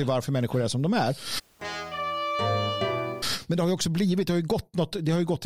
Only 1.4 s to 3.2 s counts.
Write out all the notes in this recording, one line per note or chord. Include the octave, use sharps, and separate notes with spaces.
E2 G#3
D5
G#2 A#3
B2 E4 G4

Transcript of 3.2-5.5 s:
Men det har ju också blivit, det har ju gått, något, det har ju gått